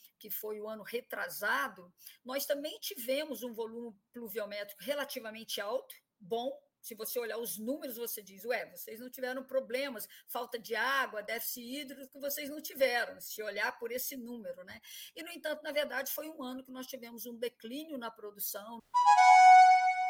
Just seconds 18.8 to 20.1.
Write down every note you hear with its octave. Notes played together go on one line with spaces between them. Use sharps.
B5
G#5
F#5